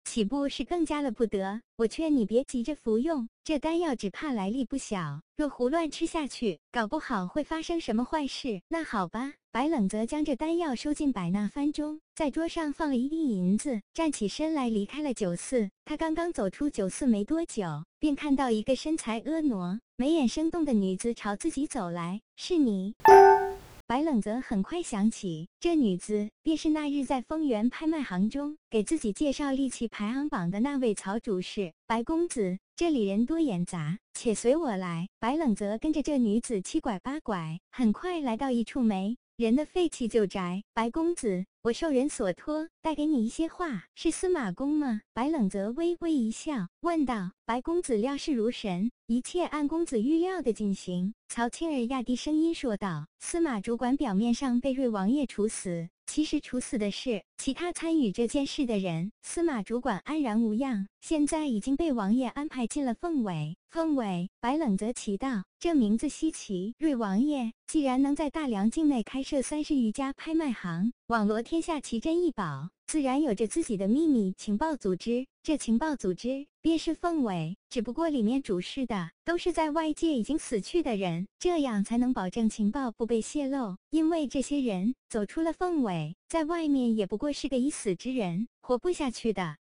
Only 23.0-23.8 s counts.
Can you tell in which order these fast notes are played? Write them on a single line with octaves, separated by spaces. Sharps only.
A5 G4 F#5 G5